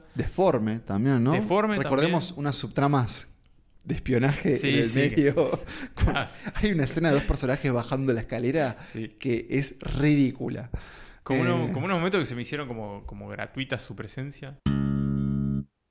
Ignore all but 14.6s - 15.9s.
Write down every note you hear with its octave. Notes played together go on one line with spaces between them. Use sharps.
C#2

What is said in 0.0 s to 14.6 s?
Deforme también, ¿no? Deforme Recordemos también. unas subtramas de espionaje Sí, en el sí. medio. Ah, sí. Hay una escena de dos personajes bajando la escalera que es ridícula. Como, Eh, uno- como unos momentos que se me hicieron como, como gratuita su presencia,